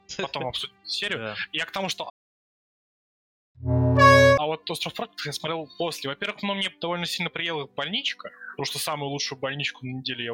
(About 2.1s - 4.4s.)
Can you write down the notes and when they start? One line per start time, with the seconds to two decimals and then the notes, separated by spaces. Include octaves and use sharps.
3.58 F2 B2
3.99 C#5